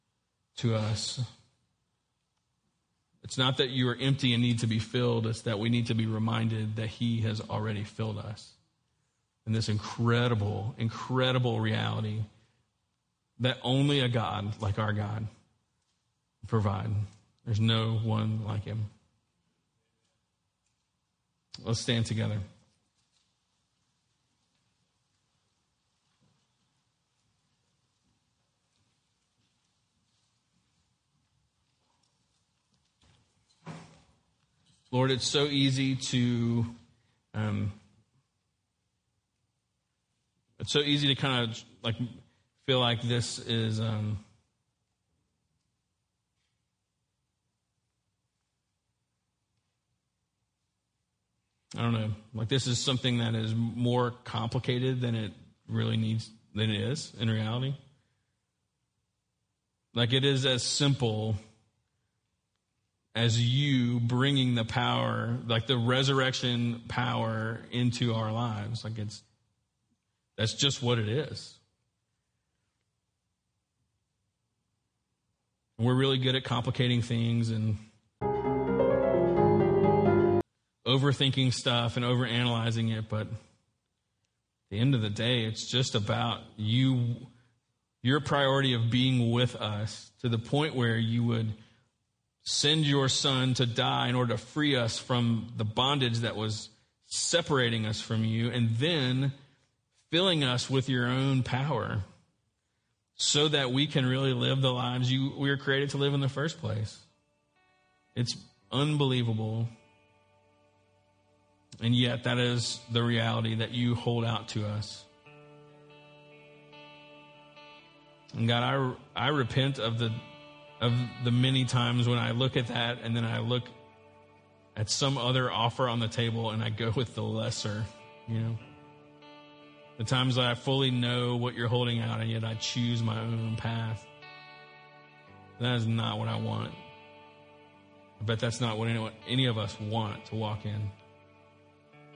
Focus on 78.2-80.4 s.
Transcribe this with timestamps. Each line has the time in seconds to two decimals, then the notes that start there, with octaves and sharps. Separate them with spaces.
78.21 C2 G#4
78.44 C3 G#4
78.67 G3 A#4
78.79 C5
78.90 C2 C#5
79.03 E5
79.14 F3
79.36 G#1 G#4
79.60 G#1 G4
79.83 G#1 G#4
80.05 G2 F4